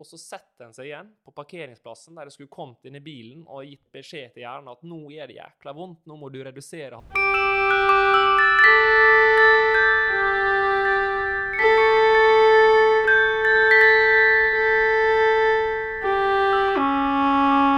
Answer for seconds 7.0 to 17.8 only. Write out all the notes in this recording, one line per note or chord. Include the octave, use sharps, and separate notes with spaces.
G4 D6 D7
E6 E7
F#6
D6
E6
A6
A6
A4 B6
A6
G6
G4
A6
C#7
A4 B6
C#6 C#7
B6
A6
A4 G6
A6
B6
A6
A4
G4
E6
D6
C#4 C#6
D6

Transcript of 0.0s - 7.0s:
Og så setter en seg igjen på parkeringsplassen der det skulle kommet inn i bilen og gitt beskjed til hjernen at nå er det jækla vondt, nå må du redusere